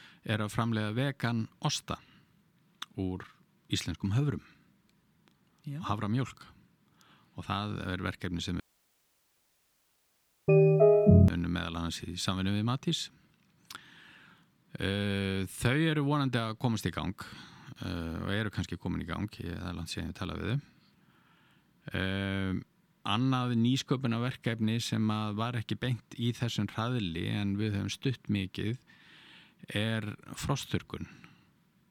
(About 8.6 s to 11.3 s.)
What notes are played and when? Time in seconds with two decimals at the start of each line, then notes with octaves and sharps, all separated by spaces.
10.48 D#3 G4 D5 D#7
10.80 G#4 D#5 E5
11.06 F#2 C3 F3 G#3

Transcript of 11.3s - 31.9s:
unnum meðal annars í samvinni við Matís. Uh, þau eru vonandi að komast í gang uh, og eru kannski komin í gang ég er langt síðan ég tala við þau. Uh, annað nýsköpunarverkefni sem að var ekki beint í þessum hraðli en við höfum stutt mikið er frosturkun